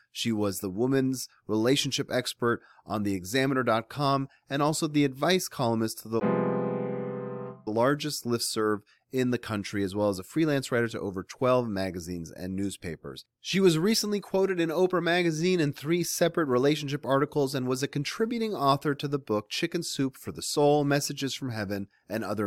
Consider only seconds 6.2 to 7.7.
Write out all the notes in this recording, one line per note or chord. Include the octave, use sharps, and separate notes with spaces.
C3 F3 G3 G#3 B3